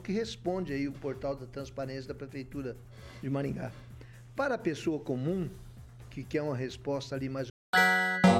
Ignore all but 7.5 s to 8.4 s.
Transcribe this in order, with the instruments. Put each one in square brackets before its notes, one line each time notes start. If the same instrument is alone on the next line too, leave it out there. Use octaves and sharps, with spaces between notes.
[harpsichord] F#3 A#4 [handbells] F#6 G#6 B6
[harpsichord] G2 A#2 [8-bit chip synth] F#3